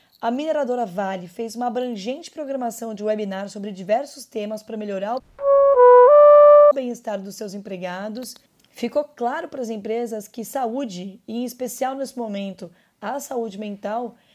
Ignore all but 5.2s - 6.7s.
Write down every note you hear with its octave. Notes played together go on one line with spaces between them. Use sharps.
C#5
B4
D5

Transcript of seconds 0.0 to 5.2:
A mineradora Vale fez uma abrangente programação de webinar sobre diversos temas para melhorar o